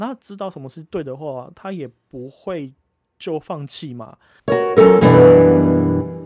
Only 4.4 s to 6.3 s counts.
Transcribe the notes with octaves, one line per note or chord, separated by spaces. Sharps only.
F#4 A#4 C#5
F#3 C#4 F4 A4 A#4
F#2 B2 E3 G3 B3 D4